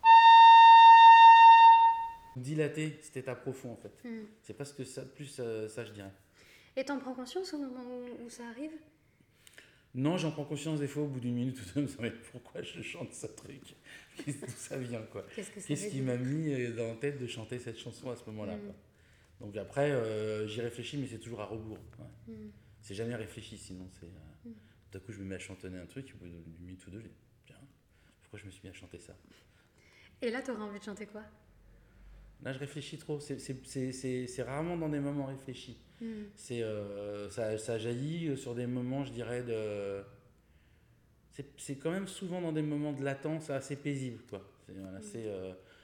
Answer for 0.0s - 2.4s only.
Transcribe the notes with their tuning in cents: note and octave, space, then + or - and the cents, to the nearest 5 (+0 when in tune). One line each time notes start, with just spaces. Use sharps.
A#5 -35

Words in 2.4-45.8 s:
de dilater cet état profond, en fait. Hmm. C'est parce que ça, plus euh, ça, je dirais. Et t'en prends conscience au moment où, ça arrive? Non, j'en prends conscience des fois au bout d'une minute ou deux, mais pourquoi je chante ce truc? D'où ça vient, quoi? Qu'est-ce qui m'a mis euh, dans la tête de chanter cette chanson à ce moment-là hmm. Donc après, euh, j'y réfléchis, mais c'est toujours à rebours. Hmm. C'est jamais réfléchi, sinon c'est... Tout à coup, je me mets à chantonner un truc, au bout d'une minute ou deux, je dis, tiens, pourquoi je me suis mis à chanter ça? Et là, tu aurais envie de chanter quoi? Là, je réfléchis trop. C'est rarement dans des moments réfléchis. Hmm. C'est euh, ça, ça, jaillit sur des moments, je dirais, de. C'est quand même souvent dans des moments de latence assez paisible. Quoi. Hmm. Euh,